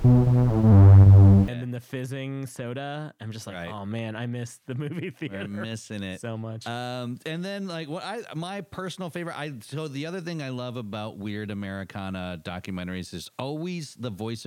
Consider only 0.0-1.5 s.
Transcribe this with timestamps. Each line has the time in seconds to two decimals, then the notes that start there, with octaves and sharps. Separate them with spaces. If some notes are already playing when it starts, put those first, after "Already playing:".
0.04 B2
0.26 B2
0.50 A2
0.63 A2
0.72 G2
1.06 G2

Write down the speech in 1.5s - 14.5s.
And then the fizzing soda. I'm just like, oh man, I miss the movie theater. we're missing it so much. Um, and then like what I my personal favorite. I so the other thing I love about weird Americana documentaries is always the voice